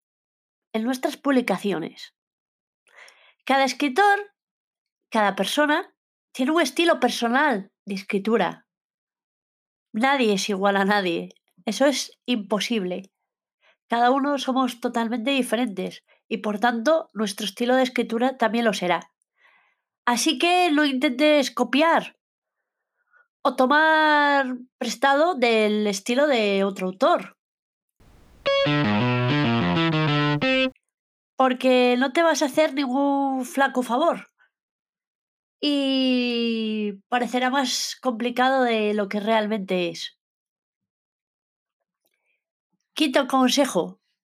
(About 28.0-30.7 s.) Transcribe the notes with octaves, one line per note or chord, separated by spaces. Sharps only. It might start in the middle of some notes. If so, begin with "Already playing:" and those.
C#5
D3
G#2
B2
D3
A#2
F2
E3
D#3
D3
C4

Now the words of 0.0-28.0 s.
en nuestras publicaciones. Cada escritor, cada persona, tiene un estilo personal de escritura. Nadie es igual a nadie. Eso es imposible. Cada uno somos totalmente diferentes y por tanto nuestro estilo de escritura también lo será. Así que no intentes copiar o tomar prestado del estilo de otro autor,